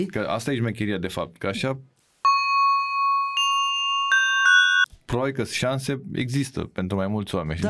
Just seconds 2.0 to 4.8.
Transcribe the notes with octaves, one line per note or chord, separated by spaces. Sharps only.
C#6
F7
G6
F#6